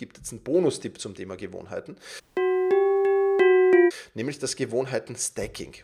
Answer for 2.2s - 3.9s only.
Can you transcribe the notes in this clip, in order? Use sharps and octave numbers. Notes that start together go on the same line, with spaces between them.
F#4
G4
G4
F#4
F4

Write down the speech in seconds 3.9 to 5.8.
nämlich das Gewohnheiten-Stacking.